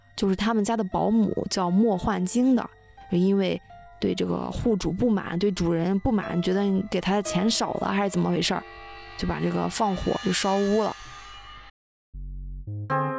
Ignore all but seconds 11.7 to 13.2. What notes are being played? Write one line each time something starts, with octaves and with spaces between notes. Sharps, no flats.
F#1
G#2
D3 C4 G#4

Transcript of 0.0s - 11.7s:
就是他们家的保姆叫莫焕晶的，因为对这个户主不满，对主人不满，觉得给他的钱少了还是怎么回事儿，就把这个放火就烧屋了。